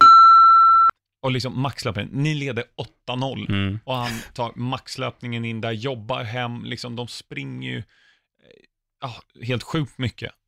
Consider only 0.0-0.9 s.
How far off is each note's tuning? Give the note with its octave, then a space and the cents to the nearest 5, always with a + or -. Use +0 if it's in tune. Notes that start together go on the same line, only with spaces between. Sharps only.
E6 +30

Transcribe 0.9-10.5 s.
Och liksom maxlöpning, ni leder 8-0 Mm. och han tar maxlöpningen in där, jobbar hem, liksom de springer ju eh, ja, helt sjukt mycket.